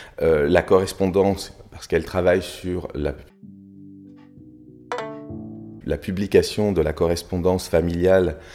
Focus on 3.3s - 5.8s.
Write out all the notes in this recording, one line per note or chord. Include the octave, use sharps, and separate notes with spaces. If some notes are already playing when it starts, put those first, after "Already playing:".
Already playing: G3
G2
D3
B3
B1
B2
B3
D3 A3
A1